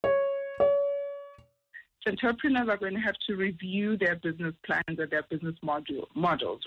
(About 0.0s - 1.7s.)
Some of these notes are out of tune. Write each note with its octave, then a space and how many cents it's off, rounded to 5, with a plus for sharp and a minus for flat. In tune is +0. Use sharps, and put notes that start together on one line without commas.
C#5 -5
C#5 +35